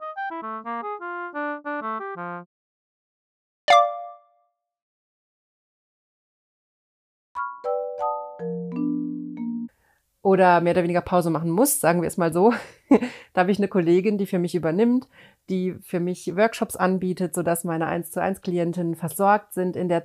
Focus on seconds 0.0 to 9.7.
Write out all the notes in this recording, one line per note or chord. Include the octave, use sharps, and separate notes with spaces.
D#5
G5
E4
A3
A#3
G#4
F4
D4
D4
A3
G4
F3
D5 F5 D6
B5 C#6 F6
B4 D5 G5 E6
D5 F#5 A5 D#6
F3 A#4
B3 D4
A#3